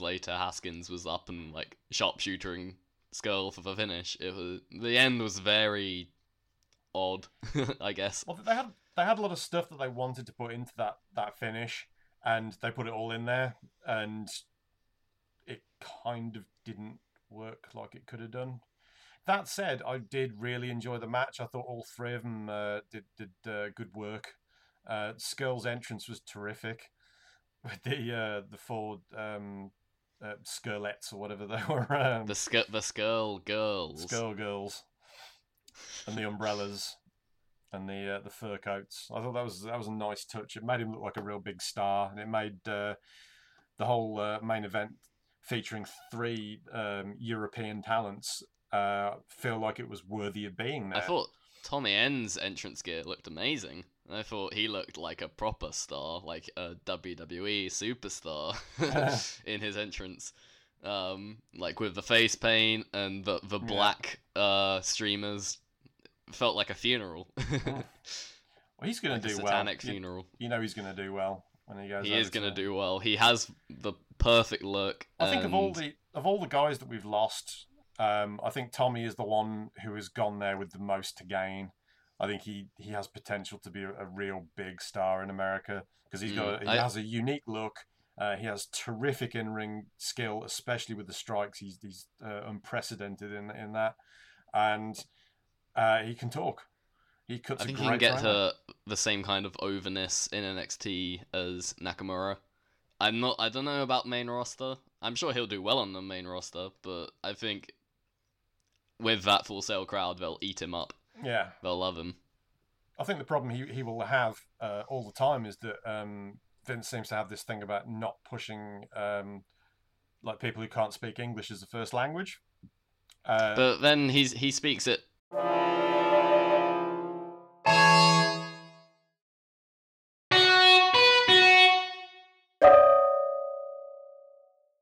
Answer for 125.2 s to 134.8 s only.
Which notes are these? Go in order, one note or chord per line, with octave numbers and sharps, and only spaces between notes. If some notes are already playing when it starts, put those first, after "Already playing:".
C#3 E3 F3 D5
E3 G#4 C#5 E5 A5 F7
F#4
B4
F#4
C#5 D5 E5 F#5 D#6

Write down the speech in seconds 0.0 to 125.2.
later, Haskins was up and like sharpshootering Scurll for the finish. It was the end was very odd, I guess. Well, they had they had a lot of stuff that they wanted to put into that that finish, and they put it all in there, and it kind of didn't work like it could have done. That said, I did really enjoy the match. I thought all three of them uh, did did uh, good work. Uh, Scurll's entrance was terrific with the uh, the four um, uh, Skurlets or whatever they were. Um, The sk- the Skull girls. Skull girls and the umbrellas and the uh, the fur coats. I thought that was that was a nice touch. It made him look like a real big star, and it made uh, the whole uh, main event featuring three um, European talents uh, feel like it was worthy of being there. I thought Tommy End's entrance gear looked amazing. I thought he looked like a proper star, like a WWE superstar in his entrance. Um, like with the face paint and the the Yeah. black uh, streamers, felt like a funeral. well, he's going like to do satanic well. You, funeral. you know he's going to do well when he goes. He is going to do well. He has the perfect look. I think of all the of all the guys that we've lost, um, I think Tommy is the one who has gone there with the most to gain. I think he, he has potential to be a, a real big star in America because he's got Mm, he I- has a unique look. Uh, he has terrific in ring skill, especially with the strikes. He's he's uh, unprecedented in in that, and uh, he can talk. He cuts. I a think he can get to the same kind of overness in NXT as Nakamura. I'm not. I don't know about main roster. I'm sure he'll do well on the main roster, but I think with that Full Sail crowd, they'll eat him up. Yeah, They'll love him. I think the problem he, he will have uh, all the time is that um, Vince seems to have this thing about not pushing um, like people who can't speak English as a first language. Uh, But then he's he speaks it